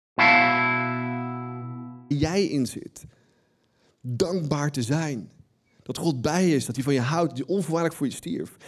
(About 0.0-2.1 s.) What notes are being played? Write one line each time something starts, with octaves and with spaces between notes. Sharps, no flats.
B2 E4 F5 A5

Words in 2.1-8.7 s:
jij in zit, dankbaar te zijn? Dat God bij is, dat hij van je houdt, dat hij onvoorwaardelijk voor je stierf.